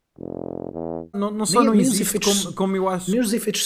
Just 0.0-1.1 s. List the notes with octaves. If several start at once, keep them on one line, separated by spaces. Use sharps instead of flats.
F1
E2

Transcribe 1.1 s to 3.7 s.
não, não só nem, não nem existe, efeitos, como, como, eu acho... Nem os efeitos